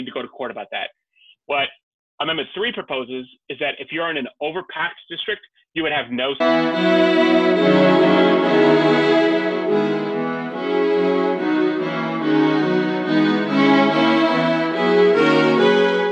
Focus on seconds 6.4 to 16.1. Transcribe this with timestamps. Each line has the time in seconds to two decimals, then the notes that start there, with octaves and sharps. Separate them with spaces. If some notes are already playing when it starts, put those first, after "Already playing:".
Already playing: E3 B3 E4
6.73 F#3 B3 E4
7.15 F#3 B3
7.57 D#3 F#3 C#4 E4 G#4
7.99 D#3 F#3 A#3 C#4
8.41 D#3 F#3 B3 E4 G#4
8.83 F#3 B3
9.25 F#3 B3
9.67 D#3 G#3 B3 E4 G#4
10.09 E3 B3
10.52 F#3 C#4 E4 G#4
10.94 F#3 C#4
11.36 D#3 F#3 B3 D#4 F#4
11.79 E3 A#3 C#4 E4
12.20 D#3 G#3 C#4 D#4 F#4
12.63 F#3 B3
13.04 E3 G#3 B3 D#4
13.47 D#3 G#3 C#4 E4
13.89 D#3 A#3 C#4 E4
14.31 E3 B3
14.73 F#3 B3 E4 G#4
15.15 D#3 A#3 C#4 F#4 A#4
15.58 F#3 C#4 G#4 B4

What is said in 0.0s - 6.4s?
to go to court about that. What Amendment 3 proposes is that if you're in an overpacked district, you would have no